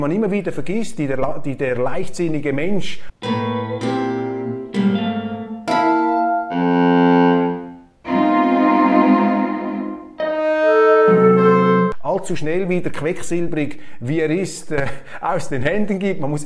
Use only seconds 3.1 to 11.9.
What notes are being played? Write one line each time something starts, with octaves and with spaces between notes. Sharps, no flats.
A2 A3 A#3 B4
A#2 A#3 C4 E4 G4
G#2 G3 A#3
A3 F5
A#3 E4 F5 A5 B5
F2
G#3 B3 C4 D#4 F4
D#4 D#5
A4
C3 F#3
C5